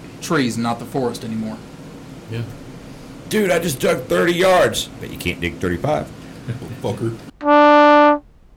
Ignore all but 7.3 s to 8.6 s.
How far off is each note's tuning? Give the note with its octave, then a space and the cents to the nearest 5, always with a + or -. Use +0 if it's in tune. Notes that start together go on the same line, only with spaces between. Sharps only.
D4 +5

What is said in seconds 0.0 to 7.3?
trees, not the forest anymore. Yeah. Dude, I just dug 30 yards. Bet you can't dig 35. Fucker.